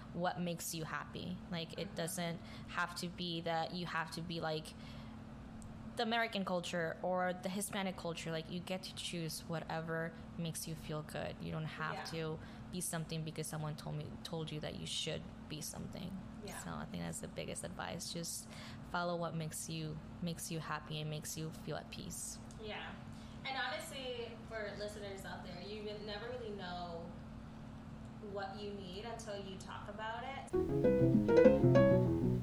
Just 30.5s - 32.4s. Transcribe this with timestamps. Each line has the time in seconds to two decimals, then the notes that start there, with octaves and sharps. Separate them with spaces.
30.53 E2 F#4
30.69 C#3 E3 G#4
30.84 C2 B4
30.99 C3 E3
31.14 G#2
31.28 E3 A#4
31.37 B4
31.45 C#2 C5
31.60 C3 F3
31.75 C2 C#5
31.91 B2 F#3
32.05 E2
32.21 B2 F#3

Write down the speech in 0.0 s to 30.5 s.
what makes you happy. Like, it doesn't have to be that you have to be like, the American culture or the Hispanic culture, like you get to choose whatever makes you feel good. You don't have yeah. to be something because someone told me told you that you should be something. Yeah. So I think that's the biggest advice. Just follow what makes you makes you happy and makes you feel at peace. Yeah. And honestly, for listeners out there, you never really know what you need until you talk about it.